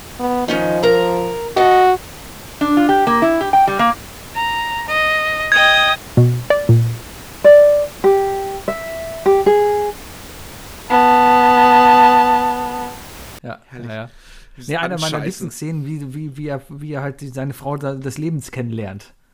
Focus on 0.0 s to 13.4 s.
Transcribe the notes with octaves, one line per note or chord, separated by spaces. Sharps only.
B3
D#3 F3 C#4 D#4
A#4 A#5
F#4 A4 D#5
D4
F4
G4
A#3
E4
G4
G5
G3
A#3
A#5
D#5
D#5 G5 D#6 G#6
B2
D5
A#2
D5
G4
E5
G4
G#4
B3 A5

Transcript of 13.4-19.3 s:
Ja, herrlich. ja, Nee, einer meiner Anscheißen. Lieblingsszenen, wie, wie, wie, er, wie er halt seine Frau des Lebens kennenlernt.